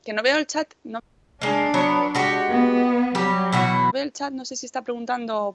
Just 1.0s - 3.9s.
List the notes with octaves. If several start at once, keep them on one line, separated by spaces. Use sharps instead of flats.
G#3 A#3 D4
F#3 B3 C#5
G#3 F#4 G4
B3
F#3 G3 G4
B2 E3 F#4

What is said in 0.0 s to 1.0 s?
que no veo el chat, no